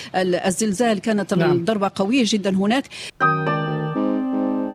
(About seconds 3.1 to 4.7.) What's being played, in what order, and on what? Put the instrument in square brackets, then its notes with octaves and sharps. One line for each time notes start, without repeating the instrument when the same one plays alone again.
[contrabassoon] F#2 [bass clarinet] D#3 [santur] G5 D#6
[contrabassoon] C#2 [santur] D5 A5
[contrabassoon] D2
[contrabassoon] G#2 [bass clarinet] C4
[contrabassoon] G#2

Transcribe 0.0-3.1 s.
الزلزال كانت نعم. الضربة قوية جدا هناك